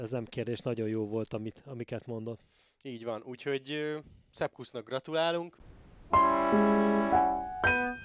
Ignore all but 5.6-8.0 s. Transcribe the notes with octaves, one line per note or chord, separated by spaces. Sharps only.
G3 C#4 E4 C6
G#3
F#5 G#5
B3 G6 D#7